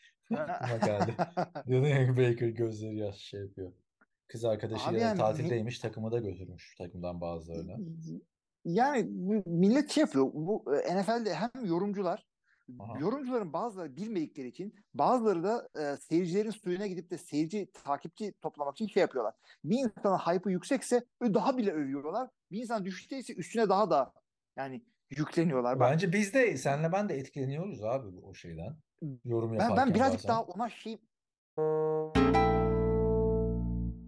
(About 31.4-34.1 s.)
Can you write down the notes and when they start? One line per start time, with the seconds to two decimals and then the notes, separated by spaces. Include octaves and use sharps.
31.58 D#3
32.15 A#1 A3 C4 C#4 G#4
32.34 E4 G5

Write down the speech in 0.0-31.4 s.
Geldi. Diyordun ya Baker gözleri yaş şey yapıyor. Kız arkadaşıyla Abi yani tatildeymiş takımı da götürmüş takımdan bazılarını. Yani millet şey yapıyor. Bu e, NFL'de hem yorumcular Aha. yorumcuların bazıları bilmedikleri için bazıları da e, seyircilerin suyuna gidip de seyirci takipçi toplamak için şey yapıyorlar. Bir insanın hype'ı yüksekse daha bile övüyorlar. Bir insan düşükteyse üstüne daha da yani yükleniyorlar. Bence biz de senle ben de etkileniyoruz abi bu- o şeyden. yorum Ben ben yaparken birazcık bazen. daha ona şey